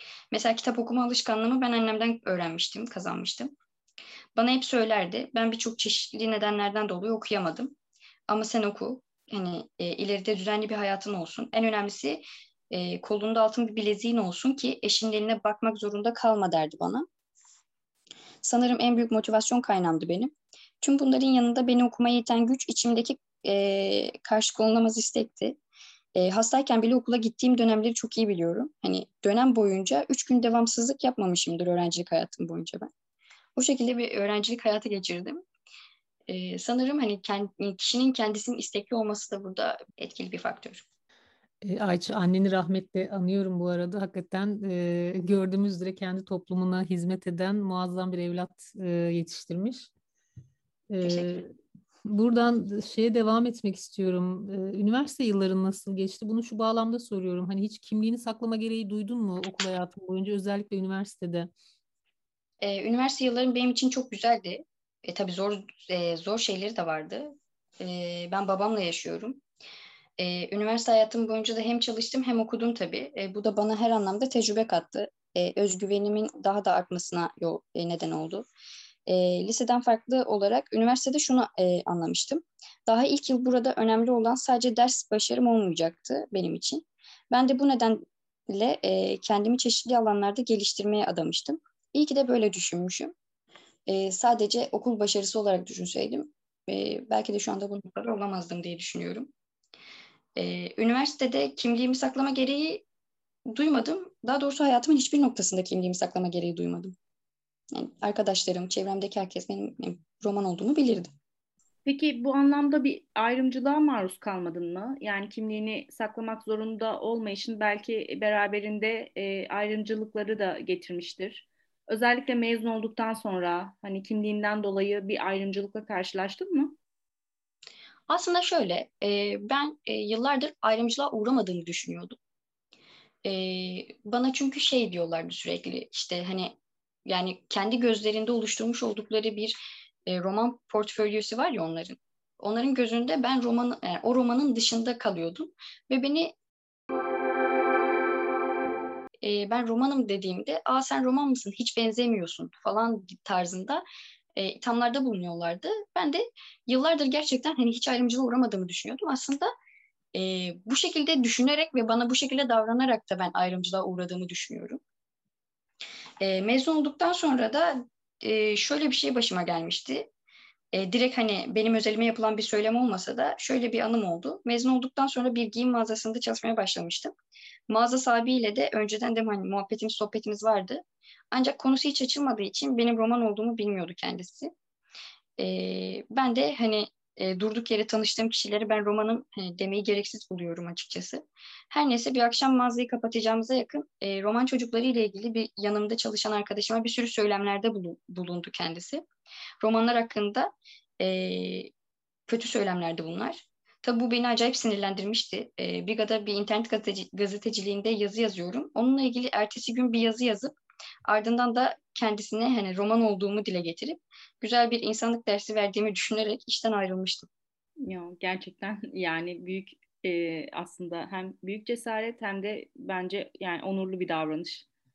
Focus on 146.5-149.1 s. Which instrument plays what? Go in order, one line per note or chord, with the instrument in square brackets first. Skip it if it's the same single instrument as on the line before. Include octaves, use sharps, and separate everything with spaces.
[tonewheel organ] C4 F4 G4 A4 G5